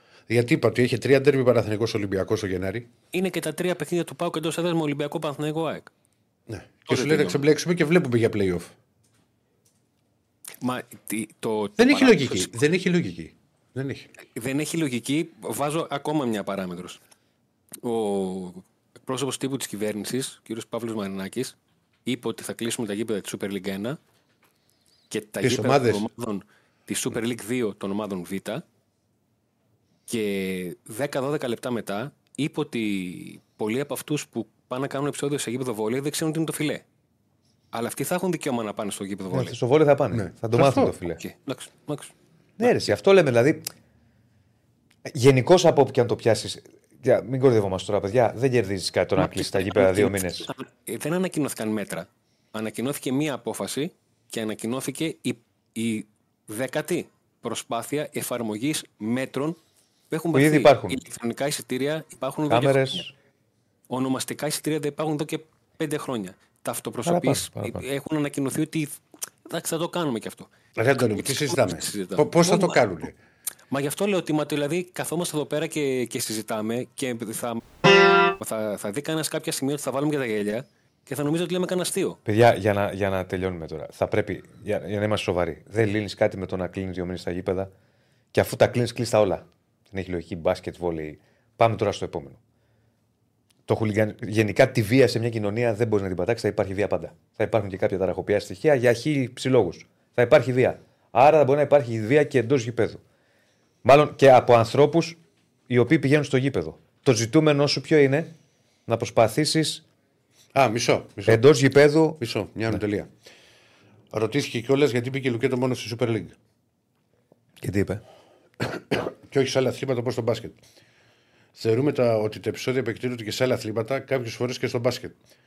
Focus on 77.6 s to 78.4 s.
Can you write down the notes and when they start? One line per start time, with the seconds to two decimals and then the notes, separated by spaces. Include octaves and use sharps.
77.84 F3 G3